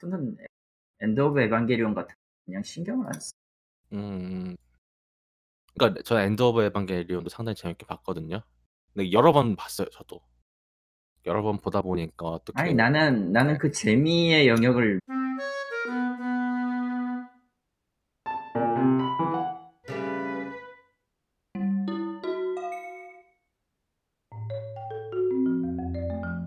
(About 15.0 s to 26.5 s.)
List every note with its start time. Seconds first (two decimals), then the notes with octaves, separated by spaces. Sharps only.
15.08 C4
15.37 C#5
15.70 A#4
15.86 B3
16.17 B3
18.26 A5
18.55 A#2
18.76 C3
18.99 B5
19.19 E3
19.34 F#5
19.88 C#3 G3 A3 B4
21.55 G3
21.88 E4
22.24 F#4
22.57 F5
22.72 C#7
24.32 A2
24.50 C#5
24.76 G5
24.91 A4
25.12 F#4
25.31 C4
25.46 F3
25.63 E2
25.79 F2
25.95 D5
26.10 A3
26.23 F3